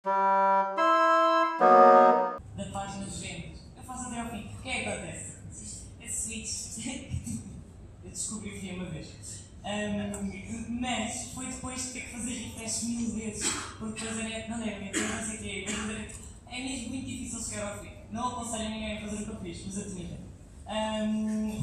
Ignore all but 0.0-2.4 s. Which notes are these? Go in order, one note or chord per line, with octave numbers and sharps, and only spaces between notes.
G3
E4 C6 E6
F#3 A#3 B3 D#4